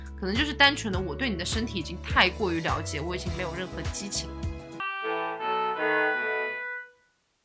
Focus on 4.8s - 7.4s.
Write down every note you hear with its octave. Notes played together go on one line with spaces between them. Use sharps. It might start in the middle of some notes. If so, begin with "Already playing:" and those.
Already playing: G4
A2 E3 A3
B2 F#3 A3 A4
D#3 A3 B4
B2 A3